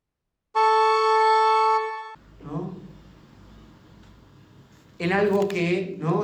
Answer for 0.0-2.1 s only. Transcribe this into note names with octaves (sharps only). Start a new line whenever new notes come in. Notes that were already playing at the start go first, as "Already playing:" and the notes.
A4 A5 C#6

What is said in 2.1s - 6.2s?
¿no? en algo que, ¿no?